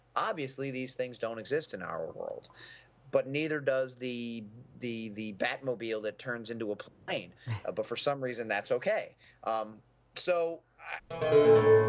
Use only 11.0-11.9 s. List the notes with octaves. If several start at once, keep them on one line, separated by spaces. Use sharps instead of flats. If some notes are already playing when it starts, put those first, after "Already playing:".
E3
D#3
D3
A#2
A2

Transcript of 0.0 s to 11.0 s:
Obviously, these things don't exist in our world but neither does the the the Batmobile that turns into a plane. Uh, but for some reason, that's okay. Um, so,